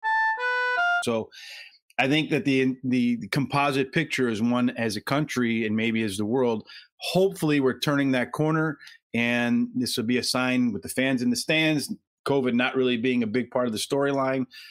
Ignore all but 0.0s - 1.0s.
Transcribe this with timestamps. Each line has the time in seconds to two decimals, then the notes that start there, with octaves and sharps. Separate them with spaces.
0.04 A5
0.39 B4
0.77 F5